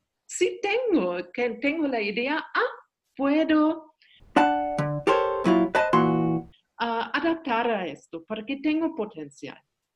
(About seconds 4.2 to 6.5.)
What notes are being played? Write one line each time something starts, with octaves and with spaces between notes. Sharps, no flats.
D4 F#5 A5
D3
G4 A4 A#4 C5 C#5
A#2 F#3 E4 F4
B4 C5 D#5 A5
A#2 E3 F#4 C6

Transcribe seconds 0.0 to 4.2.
sí tengo, que tengo la idea, ah, puedo